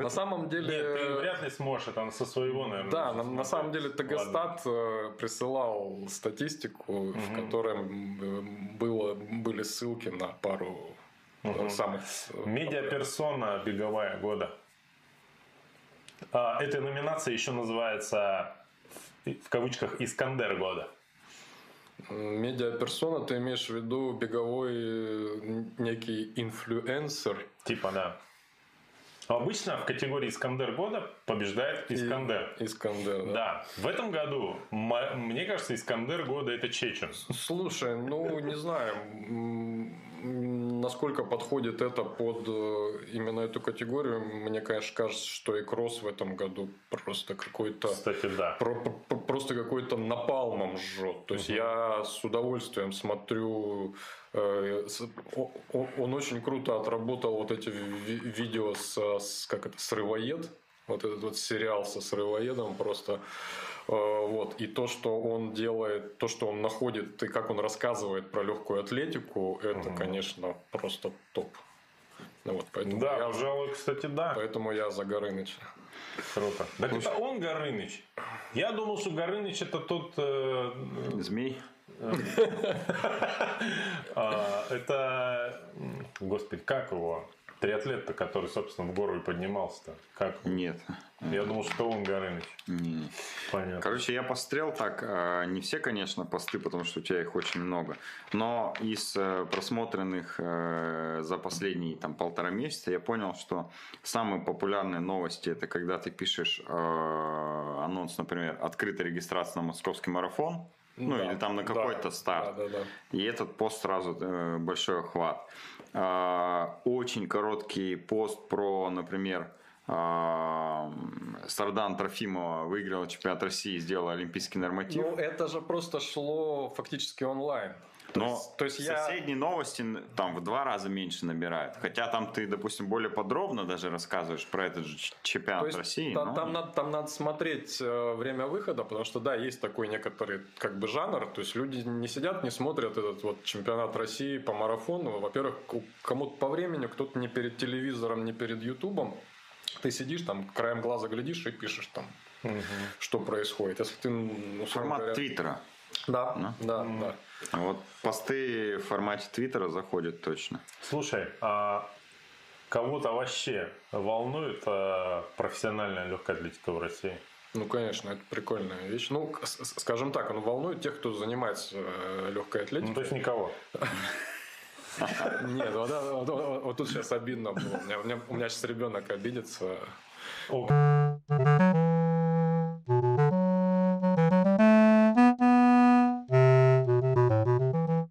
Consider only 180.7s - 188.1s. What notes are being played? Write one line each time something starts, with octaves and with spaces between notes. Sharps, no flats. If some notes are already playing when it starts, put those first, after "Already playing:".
Already playing: D3
D3
C3
D3
F#3
E3
B2
B2
D3
F#3
F#3
E3
F#3
G3
A3
B3
B3
C3
B2
C3
B2
A2
B2
C3
E3
E3